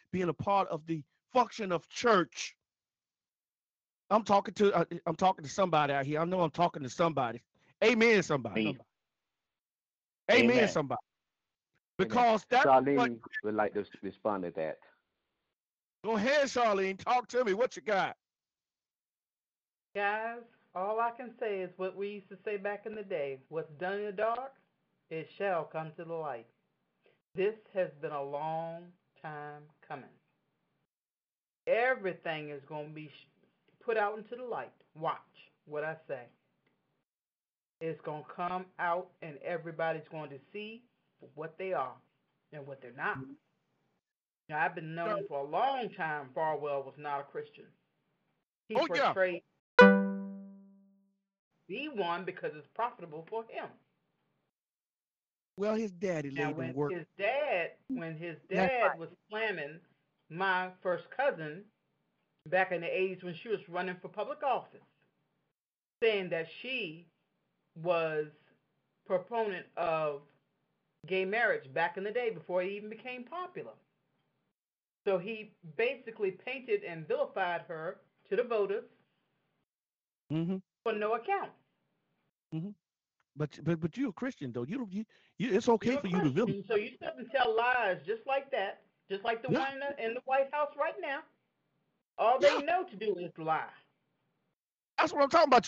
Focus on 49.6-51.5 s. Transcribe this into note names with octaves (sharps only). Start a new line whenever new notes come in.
G3 B4